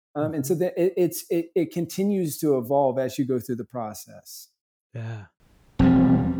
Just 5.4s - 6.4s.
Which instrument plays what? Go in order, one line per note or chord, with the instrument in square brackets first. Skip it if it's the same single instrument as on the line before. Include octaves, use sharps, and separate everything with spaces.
[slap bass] E1 F3 G3 [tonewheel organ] C4